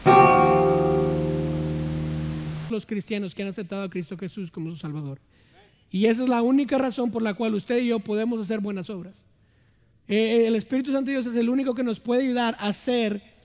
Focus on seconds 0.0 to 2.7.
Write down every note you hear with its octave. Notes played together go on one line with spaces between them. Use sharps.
D#2 F3 F#4 G4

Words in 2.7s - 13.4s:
los cristianos que han aceptado a Cristo Jesús como su Salvador. Y esa es la única razón por la cual usted y yo podemos hacer buenas obras. Eh, el Espíritu Santo de Dios es el único que nos puede ayudar a ser